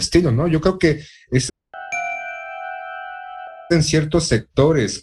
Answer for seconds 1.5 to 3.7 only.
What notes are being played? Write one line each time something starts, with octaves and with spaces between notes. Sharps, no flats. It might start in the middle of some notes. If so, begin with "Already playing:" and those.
E5 F#5 G5
F5 F#6 D7